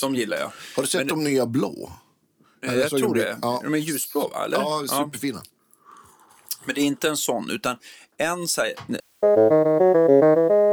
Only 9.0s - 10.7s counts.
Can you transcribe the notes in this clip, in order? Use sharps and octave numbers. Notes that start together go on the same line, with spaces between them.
G#3
A2
D#3
D#3
F#3
E3
C#3
D#3
E3
G#3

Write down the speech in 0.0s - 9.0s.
De gillar jag. Har du sett Men, de nya blå? eh, Jag så tror gjorde- det. Ja. De är ljusblå, va? Eller? Ja, superfina. Men det är inte en sån, utan en så här,